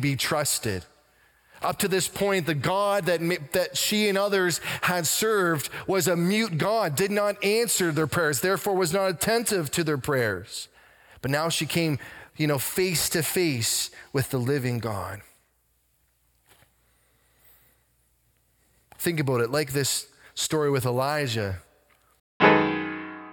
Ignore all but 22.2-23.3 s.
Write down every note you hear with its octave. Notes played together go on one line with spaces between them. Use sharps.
F#2 D#3 G#3 G#4 A4 B4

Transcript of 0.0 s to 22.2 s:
be trusted. Up to this point, the God that, that she and others had served was a mute God, did not answer their prayers, therefore was not attentive to their prayers. But now she came you know, face to face with the living God. Think about it like this story with Elijah.